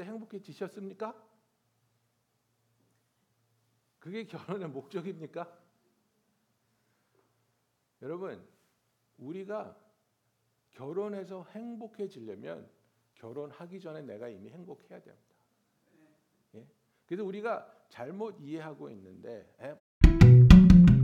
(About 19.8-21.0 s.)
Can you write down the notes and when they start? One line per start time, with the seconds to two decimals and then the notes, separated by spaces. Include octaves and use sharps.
20.04 E4
20.21 B2
20.50 F#3
20.70 F3
20.88 C3